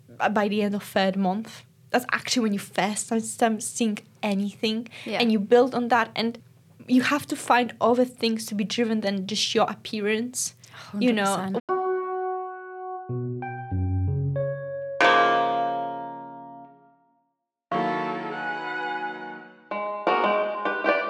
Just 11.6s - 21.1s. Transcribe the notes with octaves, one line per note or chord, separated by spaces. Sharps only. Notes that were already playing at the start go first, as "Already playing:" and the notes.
F#4
B2
G5
F#2
C#3
C#5
C#3 F3 G#3 A#3
D#3 F#3 A#3 E4 A4 F5 C#6
B4 F#5 G#5
G#3
A#3 B3 F#4 G#4 A#4
G#3 G5
G4 B4
E4 G4 B4 D5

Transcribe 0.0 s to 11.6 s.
by the end of third month. That's actually when you first start- seeing anything, Yeah. and you build on that, and you have to find other things to be driven than just your appearance. You know, 100%.